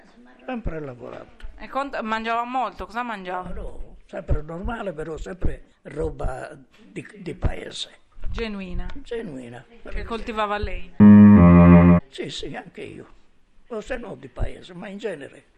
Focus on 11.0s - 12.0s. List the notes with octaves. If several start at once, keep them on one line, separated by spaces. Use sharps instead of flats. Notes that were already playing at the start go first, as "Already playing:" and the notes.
Already playing: G#2
F2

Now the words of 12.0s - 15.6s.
Sì, sì, anche io. O se no di paese, ma in genere.